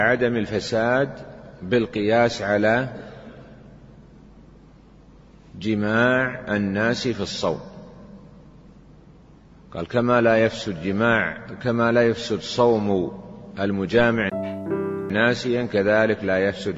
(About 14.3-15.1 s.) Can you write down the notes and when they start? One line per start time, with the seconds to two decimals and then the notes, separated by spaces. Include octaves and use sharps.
14.31 G2 E5
14.66 E3 G3